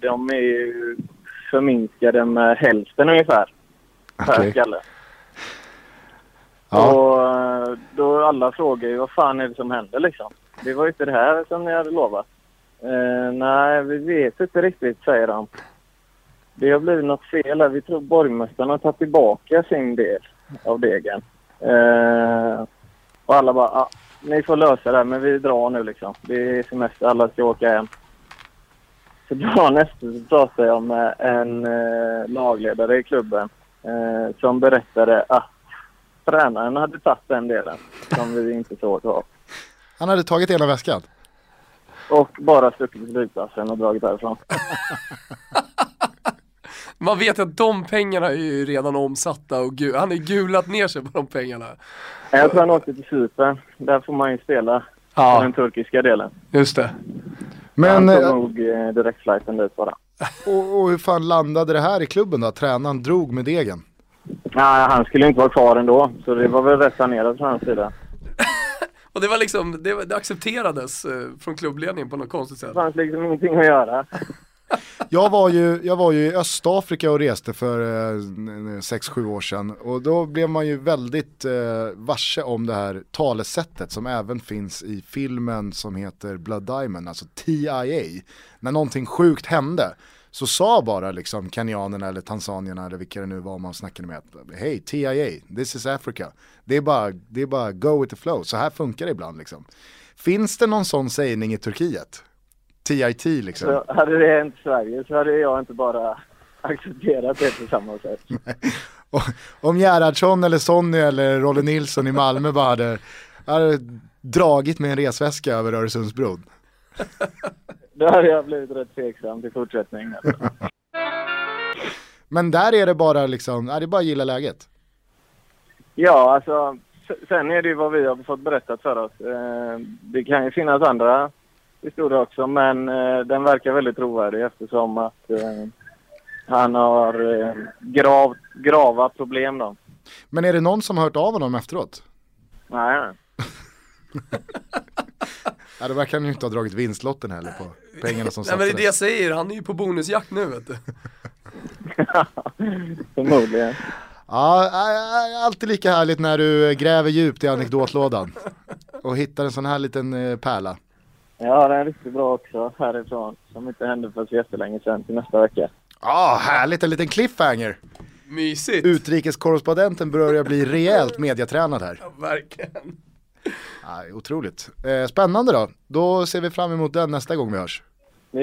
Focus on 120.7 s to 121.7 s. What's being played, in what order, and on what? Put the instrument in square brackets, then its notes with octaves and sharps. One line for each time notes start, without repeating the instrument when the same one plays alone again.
[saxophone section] C#3 G3 C#4 E4
D4
E4
F4
F4
A4
A#4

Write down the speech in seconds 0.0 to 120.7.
de är ju förminskade med hälften ungefär per Okej. skalle. Ja. Och då alla frågar ju vad fan är det som händer liksom. Det var ju inte det här som ni hade lovat. Eh, nej, vi vet inte riktigt säger de. Det har blivit något fel här. Vi tror borgmästaren har tagit tillbaka sin del av degen. Eh, och alla bara, ah, ni får lösa det här men vi drar nu liksom. Det är semester, alla ska åka hem. Så dagen efter så pratade jag med en eh, lagledare i klubben eh, som berättade att tränaren hade tagit den delen som vi inte såg av. Han hade tagit ena väskan. Och bara stuckit till flygplatsen och dragit därifrån. Man vet att de pengarna är ju redan omsatta och gu- han har ju gulat ner sig på de pengarna. Jag tror han åkte till Cypern. Där får man ju spela på Ja, den turkiska delen. just det. Men, han tog eh, nog eh, direktflighten dit bara. och, och hur fan landade det här i klubben då? Tränaren drog med degen. Nej, han skulle inte vara kvar ändå. Så det var väl rätt planerat från hans sida. Och det var liksom, det, det accepterades eh, från klubbledningen på något konstigt sätt. Det fanns liksom ingenting att göra. Jag var ju, jag var ju i Östafrika och reste för 6-7 år sedan och då blev man ju väldigt eh, varse om det här talesättet som även finns i filmen som heter Blood Diamond, alltså TIA. När någonting sjukt hände så sa bara liksom kenyanerna eller tanzanierna eller vilka det nu var man snackade med hej TIA, this is Africa. Det är, bara, det är bara go with the flow, så här funkar det ibland liksom. Finns det någon sån sägning i Turkiet? TIT liksom? Så hade det hänt Sverige så hade jag inte bara accepterat det på samma sätt. Om Gerhardsson eller Sonny eller Rolle Nilsson i Malmö bara hade, hade dragit med en resväska över Öresundsbron. Då hade jag blivit rätt tveksam till fortsättningen.